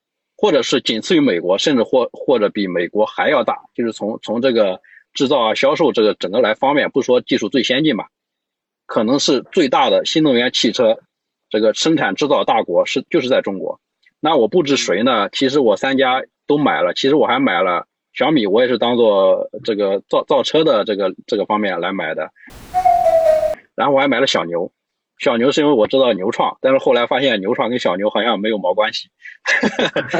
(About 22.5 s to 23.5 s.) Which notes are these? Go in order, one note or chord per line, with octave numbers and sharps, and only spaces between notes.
F#5
F5
E5
D#5